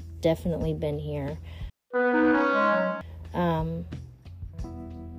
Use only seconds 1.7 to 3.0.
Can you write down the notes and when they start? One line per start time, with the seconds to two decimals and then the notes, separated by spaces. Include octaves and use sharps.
1.93 B3 B4
2.13 D#4
2.33 C#4
2.52 G#3
2.72 F#3